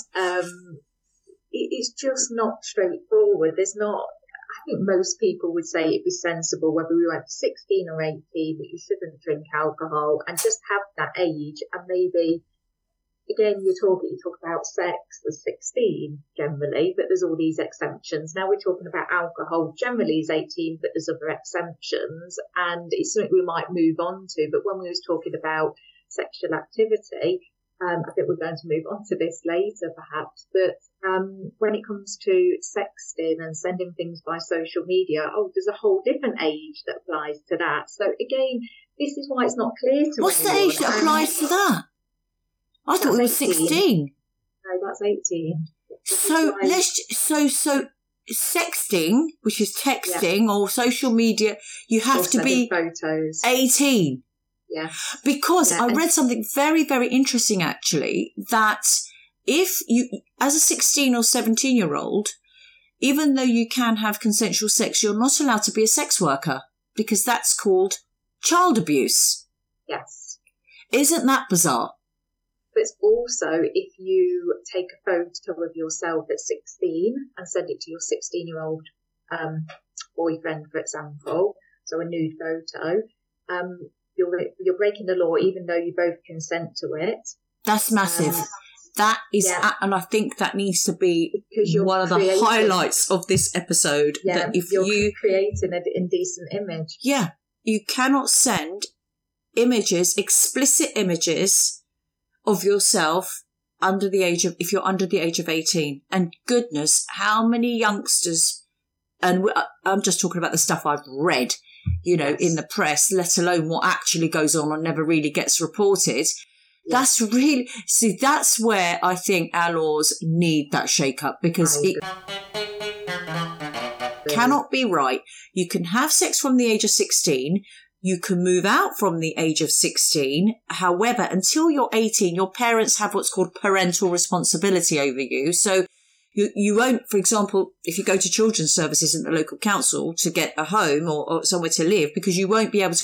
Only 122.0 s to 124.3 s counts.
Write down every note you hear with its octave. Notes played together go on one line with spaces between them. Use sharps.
F#3
G3
G#3
G#3
F3
D#3
E3
D3
A2
A#2
A#2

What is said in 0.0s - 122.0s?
Um, it it's just not straightforward. There's not. I think most people would say it'd be sensible whether we went to 16 or 18 that you shouldn't drink alcohol and just have that age and maybe. Again, you talk you talk about sex as 16 generally, but there's all these exemptions. Now we're talking about alcohol generally is 18, but there's other exemptions, and it's something we might move on to. But when we was talking about sexual activity. Um, I think we're going to move on to this later, perhaps. But um, when it comes to sexting and sending things by social media, oh, there's a whole different age that applies to that. So again, this is why it's not clear to What's the age that applies to that? I thought it was 18. 16. No, that's 18. So let's, so, so sexting, which is texting or social media, you Or have to be photos. 18. Yeah. Because Yeah, I read something very, very interesting actually that if you, as a 16 or 17 year old, even though you can have consensual sex, you're not allowed to be a sex worker because that's called child abuse. Yes. Isn't that bizarre? It's also if you take a photo of yourself at 16 and send it to your 16 year old um, boyfriend, for example, so a nude photo, um, you're, you're breaking the law even though you both consent to it. That's massive. Um, that is, yeah. and I think that needs to be one of the creating- highlights of this episode. Yeah, that if you're you, creating an indecent image. yeah, you cannot send images, explicit images of yourself under the age of, if you're under the age of 18. And goodness, how many youngsters, and I- uh, I'm just talking about the stuff I've read, you know, Yes. in the press, let alone what actually goes on and never really gets reported. That's really, see, that's where I think our laws need that shake up because it